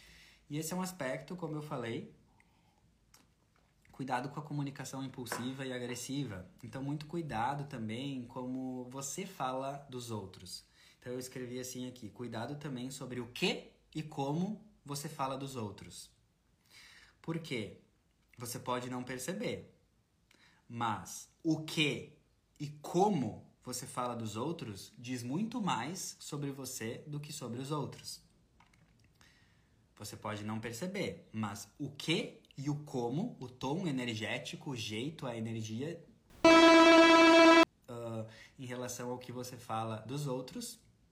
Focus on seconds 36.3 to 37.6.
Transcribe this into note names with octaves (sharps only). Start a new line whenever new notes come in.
E4